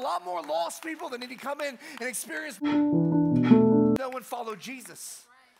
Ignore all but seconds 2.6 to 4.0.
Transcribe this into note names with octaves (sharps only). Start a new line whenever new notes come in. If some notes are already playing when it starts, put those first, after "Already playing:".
Already playing: D4
D4
E3
D4
B2
A3
D4